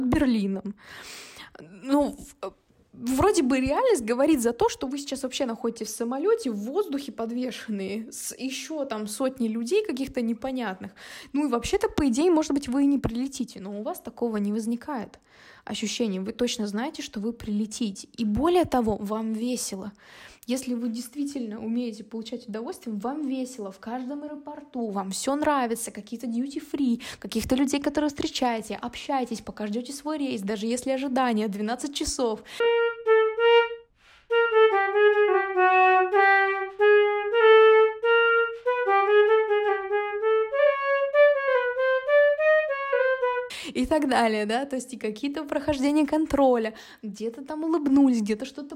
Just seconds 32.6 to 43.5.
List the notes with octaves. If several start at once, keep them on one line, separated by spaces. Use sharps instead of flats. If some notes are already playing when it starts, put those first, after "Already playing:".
Already playing: A#4
A4
A#4
A#4
A4
G4
G#4
G#4
F#4
G4
F#4
G#4
G4
G#4
A#4
A4
A#4
B4
G4
G#4
A4
G#4
G#4
G4
G#4
A4
C#5
D5
C#5
D5
C#5
C5
B4
C5
D5
D#5
C#5
B4
C5
B4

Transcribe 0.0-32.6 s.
Берлином. Ну, вроде бы реальность говорит за то, что вы сейчас вообще находитесь в самолете, в воздухе подвешенные, с еще там сотни людей каких-то непонятных. Ну и вообще-то, по идее, может быть, вы и не прилетите, но у вас такого не возникает ощущения. Вы точно знаете, что вы прилетите. И более того, вам весело. Если вы действительно умеете получать удовольствие, вам весело в каждом аэропорту, вам все нравится, какие-то duty-free, каких-то людей, которые встречаете, общайтесь, пока ждете свой рейс, даже если ожидание 12 часов